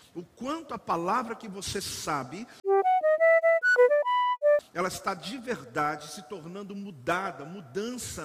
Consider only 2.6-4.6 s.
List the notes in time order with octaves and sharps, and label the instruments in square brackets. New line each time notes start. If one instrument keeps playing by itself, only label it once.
[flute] G4
F#5
D#5
E5
E5
F#6
B4
D5
B5
D5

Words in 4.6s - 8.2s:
ela está de verdade se tornando mudada, mudança